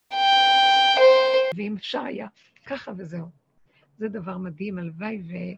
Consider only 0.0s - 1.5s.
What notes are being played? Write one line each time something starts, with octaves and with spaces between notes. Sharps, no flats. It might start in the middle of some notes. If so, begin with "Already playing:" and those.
G5
C5